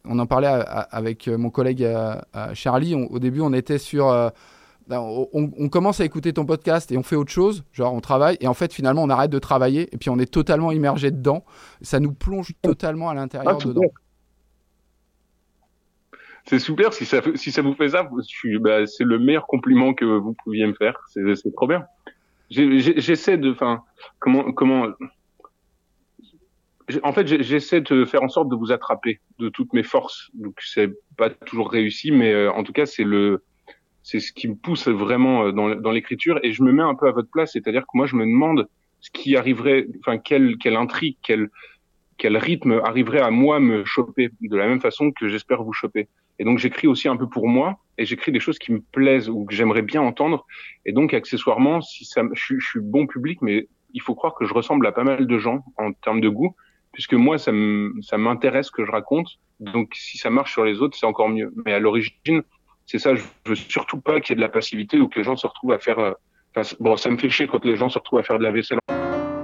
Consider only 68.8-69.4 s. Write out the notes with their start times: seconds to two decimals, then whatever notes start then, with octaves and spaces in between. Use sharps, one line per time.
68.88 F1 F2 D3 C#4 F4
69.02 F4
69.12 D4